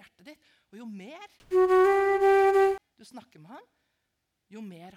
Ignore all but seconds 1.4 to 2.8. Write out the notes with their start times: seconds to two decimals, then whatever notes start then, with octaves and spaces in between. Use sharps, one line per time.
1.52 F#4
1.68 F#4
1.85 G4
2.20 G4
2.53 G4